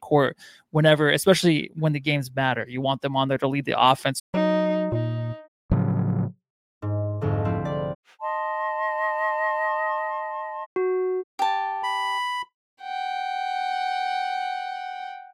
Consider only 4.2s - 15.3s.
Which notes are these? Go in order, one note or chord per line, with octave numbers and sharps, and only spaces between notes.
F#3 D#4
A#2 D#4
A2 C#3 F3 F#3
G#2
C2 F2 G#2 D3
F3 A3 C4 E4
D5
D#5 A5 C6
F#4
G4 A5
B5
F#5 G5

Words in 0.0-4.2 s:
court whenever, especially when the games matter. You want them on there to lead the offense.